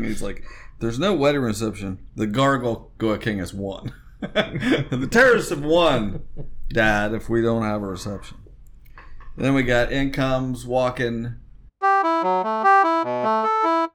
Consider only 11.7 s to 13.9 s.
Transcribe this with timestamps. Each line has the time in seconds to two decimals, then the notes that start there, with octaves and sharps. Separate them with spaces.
11.82 G4
12.03 E4
12.23 F#3
12.43 A3
12.63 G4
12.83 E4
13.03 B2
13.23 A3
13.43 A4
13.63 E4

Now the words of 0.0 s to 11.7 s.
He's like, "There's no wedding reception. The Gargoyle King has won. the terrorists have won, Dad. If we don't have a reception." then we got in comes walking